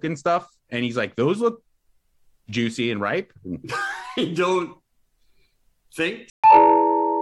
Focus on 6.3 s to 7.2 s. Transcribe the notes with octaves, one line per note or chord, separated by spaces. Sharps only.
A5
E4 G#4 B4 D5 A#5